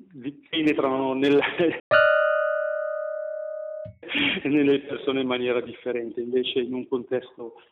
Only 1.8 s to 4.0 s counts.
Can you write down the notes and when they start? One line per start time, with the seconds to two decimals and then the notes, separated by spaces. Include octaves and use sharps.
1.91 D5 D#5 D#6 F6 F#6